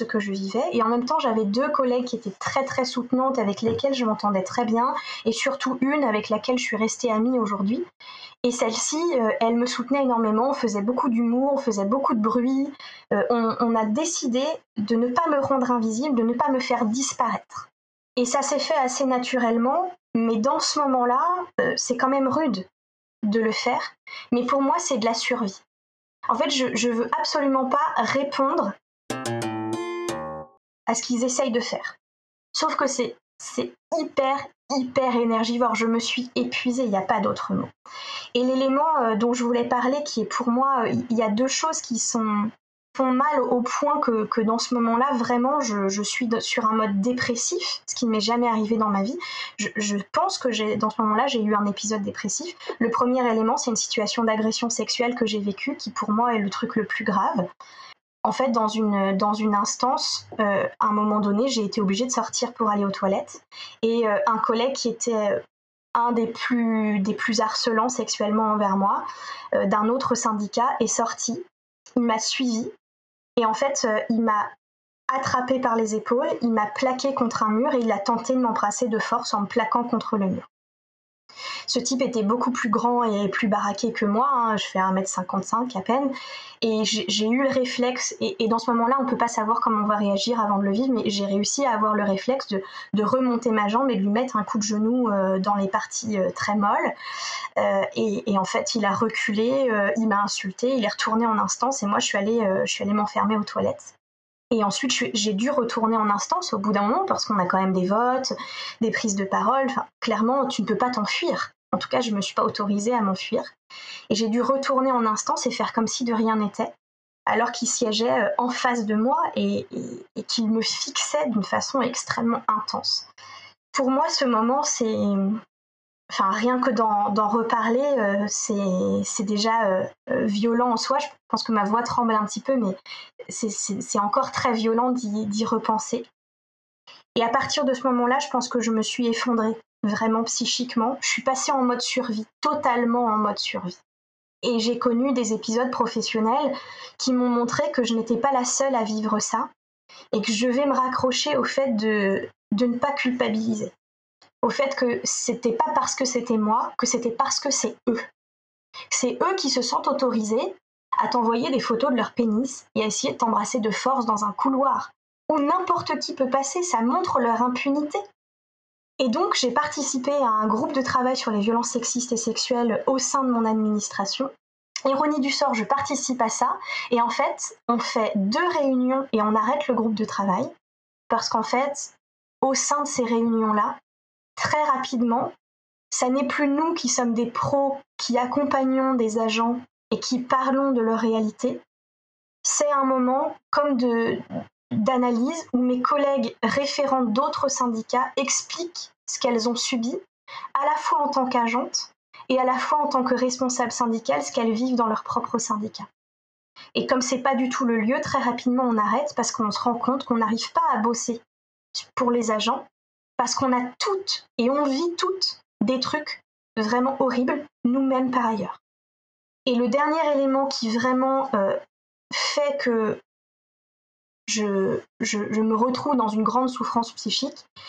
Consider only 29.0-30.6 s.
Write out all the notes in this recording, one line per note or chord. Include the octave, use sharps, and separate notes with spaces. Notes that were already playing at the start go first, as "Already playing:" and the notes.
C3
A#2
A2
F4
D#2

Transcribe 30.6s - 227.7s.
à ce qu'ils essayent de faire. Sauf que c'est c'est hyper hyper énergivore. Je me suis épuisée, il n'y a pas d'autre mot. Et l'élément euh, dont je voulais parler, qui est pour moi, euh, il y a deux choses qui sont font mal au point que, dans ce moment-là, vraiment, je, suis sur un mode dépressif, ce qui ne m'est jamais arrivé dans ma vie. Je, pense que dans ce moment-là, j'ai eu un épisode dépressif. Le premier élément, c'est une situation d'agression sexuelle que j'ai vécue, qui pour moi est le truc le plus grave en fait, dans une, dans une instance, euh, à un moment donné, j'ai été obligée de sortir pour aller aux toilettes. Et euh, un collègue qui était euh, un des plus, des plus harcelants sexuellement envers moi, d'un autre syndicat, est sorti. Il m'a suivi. Et en fait, il m'a attrapé par les épaules, il m'a plaqué contre un mur et il a tenté de m'embrasser de force en me plaquant contre le mur. Ce type était beaucoup plus grand et plus baraqué que moi, hein. je fais 1m55 à peine, et j'ai eu le réflexe, et, dans ce moment-là, on peut pas savoir comment on va réagir avant de le vivre, mais j'ai réussi à avoir le réflexe de, remonter ma jambe et de lui mettre un coup de genou euh, dans les parties euh, très molles. Euh, et, en fait, il a reculé, il m'a insulté, il est retourné en instance, et moi, je suis allée, je suis allée m'enfermer aux toilettes. Et ensuite, j'ai dû retourner en instance au bout d'un moment parce qu'on a quand même des votes, des prises de parole. Enfin, clairement, tu ne peux pas t'enfuir. En tout cas, je ne me suis pas autorisée à m'enfuir. Et j'ai dû retourner en instance et faire comme si de rien n'était, alors qu'il siégeait euh, en face de moi et, qu'il me fixait d'une façon extrêmement intense. Pour moi, ce moment, c'est enfin rien que d'en reparler, euh, c'est déjà euh, violent en soi. Je pense que ma voix tremble un petit peu, mais c'est encore très violent d'y repenser. Et à partir de ce moment-là, je pense que je me suis effondrée, vraiment psychiquement. Je suis passée en mode survie, totalement en mode survie. Et j'ai connu des épisodes professionnels qui m'ont montré que je n'étais pas la seule à vivre ça et que je vais me raccrocher au fait de, ne pas culpabiliser au fait que c'était pas parce que c'était moi, que c'était parce que c'est eux. C'est eux qui se sentent autorisés à t'envoyer des photos de leur pénis et à essayer de t'embrasser de force dans un couloir où n'importe qui peut passer, ça montre leur impunité. Et donc j'ai participé à un groupe de travail sur les violences sexistes et sexuelles au sein de mon administration. Ironie du sort, je participe à ça et en fait, on fait deux réunions et on arrête le groupe de travail parce qu'en fait, au sein de ces réunions-là, très rapidement, Ça n'est plus nous qui sommes des pros, qui accompagnons des agents et qui parlons de leur réalité. C'est un moment comme de d'analyse où mes collègues référents d'autres syndicats expliquent ce qu'elles ont subi, à la fois en tant qu'agentes et à la fois en tant que responsables syndicales, ce qu'elles vivent dans leur propre syndicat. Et comme c'est pas du tout le lieu, très rapidement on arrête parce qu'on se rend compte qu'on n'arrive pas à bosser pour les agents parce qu'on a toutes et on vit toutes des trucs vraiment horribles nous-mêmes par ailleurs. Et le dernier élément qui vraiment euh, fait que je, me retrouve dans une grande souffrance psychique,